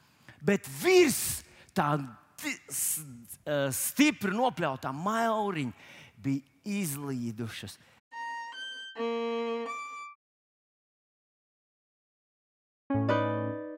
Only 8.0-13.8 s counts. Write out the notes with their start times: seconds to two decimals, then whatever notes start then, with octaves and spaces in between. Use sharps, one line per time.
8.12 A#5
8.54 G6
8.96 A#3
9.68 D6
12.90 A2 C#4
13.08 D#4 B4 D5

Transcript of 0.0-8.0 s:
Bet virs tā stipri nopļautā mauriņa bija izlīdušas